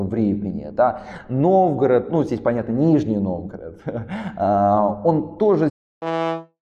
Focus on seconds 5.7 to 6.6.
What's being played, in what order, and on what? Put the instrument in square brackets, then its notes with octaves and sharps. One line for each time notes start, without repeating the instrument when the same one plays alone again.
[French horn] E3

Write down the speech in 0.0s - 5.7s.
времени. Да? Новгород, ну здесь понятно, Нижний Новгород, а, он тоже